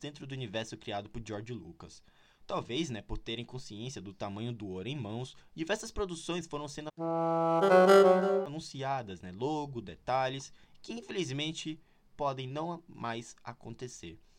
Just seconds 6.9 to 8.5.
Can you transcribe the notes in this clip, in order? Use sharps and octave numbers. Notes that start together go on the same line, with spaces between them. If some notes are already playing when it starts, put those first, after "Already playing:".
E3
G3
F#3
G3
F#3
G3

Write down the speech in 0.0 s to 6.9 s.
dentro do universo criado por George Lucas. Talvez, né, por terem consciência do tamanho do ouro em mãos, diversas produções foram sendo